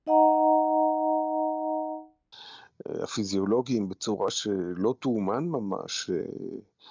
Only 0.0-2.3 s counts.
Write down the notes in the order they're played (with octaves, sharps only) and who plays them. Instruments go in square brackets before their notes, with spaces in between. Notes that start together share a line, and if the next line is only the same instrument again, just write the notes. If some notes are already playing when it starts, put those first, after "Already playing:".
[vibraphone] D#4 D#5 F#5 A#5